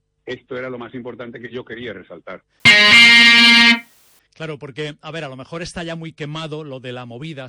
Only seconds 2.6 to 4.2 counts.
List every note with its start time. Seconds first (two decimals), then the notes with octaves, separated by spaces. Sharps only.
2.66 A#3
2.70 G#3
2.91 A#3